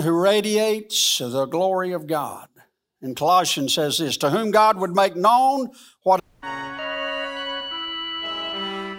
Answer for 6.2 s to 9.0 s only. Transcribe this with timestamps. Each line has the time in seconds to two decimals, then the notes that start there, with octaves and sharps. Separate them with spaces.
6.43 A#2 C#3 C#4 F#5 A#5
6.79 C#5 D#5 B5 F6
7.37 F#6
7.71 E4 B5
8.21 F#2 G#3 E5
8.52 G3